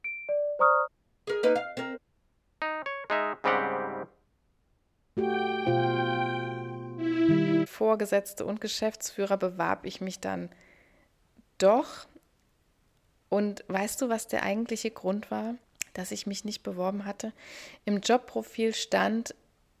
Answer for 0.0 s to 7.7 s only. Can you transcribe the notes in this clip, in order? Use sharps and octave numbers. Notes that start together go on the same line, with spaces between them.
D7
D5
C5 D5 A#5 C#6 D#6 F6
G#4 A#4
A#3 D#4 B4
F5
C4 A#4
D#4
C#5
G#3 D#4 E5
G#2 C#3 G3 C4 G4 F#5
A3 F#4 G4 G5
B2 F4 C5
E4
D#3 G3